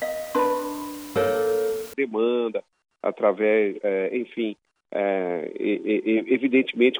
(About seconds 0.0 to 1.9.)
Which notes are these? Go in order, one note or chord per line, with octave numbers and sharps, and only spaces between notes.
D#5 F5
D4 B4 B5 C6
A#3 A4 A#4 C#5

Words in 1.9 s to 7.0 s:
demanda, através, é, enfim, é, evidentemente